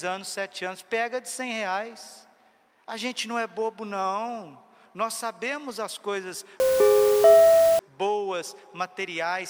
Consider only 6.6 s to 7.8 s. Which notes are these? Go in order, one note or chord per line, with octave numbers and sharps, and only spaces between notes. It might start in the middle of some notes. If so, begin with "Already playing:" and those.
Already playing: C5
G#4
E5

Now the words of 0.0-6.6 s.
anos, sete anos, pega de cem reais. A gente não é bobo, não. Nós sabemos as coisas